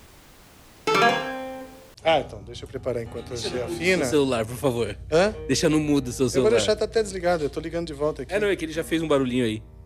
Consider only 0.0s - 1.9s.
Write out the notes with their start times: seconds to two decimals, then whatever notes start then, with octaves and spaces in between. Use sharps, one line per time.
0.87 A4
0.94 G3
1.02 A#3
1.09 C4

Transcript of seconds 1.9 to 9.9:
Ah, então, deixa eu preparar enquanto deixa você afina. Seu celular, por favor. Hã? Deixa no mudo o seu celular. Eu vou deixar tá até desligado, eu tô ligando de volta aqui. É, não, é que ele já fez um barulhinho aí.